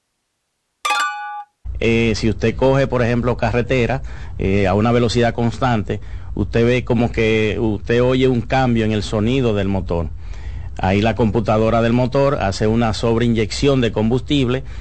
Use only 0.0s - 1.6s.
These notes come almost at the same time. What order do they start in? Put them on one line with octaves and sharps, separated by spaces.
D6 G#5 F6 F#6